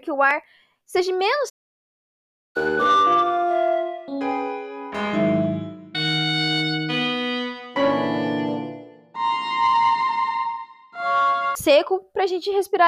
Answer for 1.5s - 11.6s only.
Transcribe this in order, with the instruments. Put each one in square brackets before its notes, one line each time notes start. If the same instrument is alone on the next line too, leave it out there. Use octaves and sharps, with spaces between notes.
[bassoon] D#2 [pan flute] F#6
[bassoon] G2 [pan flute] D6
[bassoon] F4
[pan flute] E5
[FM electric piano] C#4
[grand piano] G#4 B4 G5
A1 G#3
[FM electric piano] G#2 D#3 F#3 [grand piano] E4
[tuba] D#3 [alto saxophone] F#5
[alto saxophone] B3
[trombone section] A#2 D3 E3 [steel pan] C#4 C#5 B5 [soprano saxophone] D4
[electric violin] A#5 C6
C#5 F5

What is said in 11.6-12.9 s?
seco para a gente respirar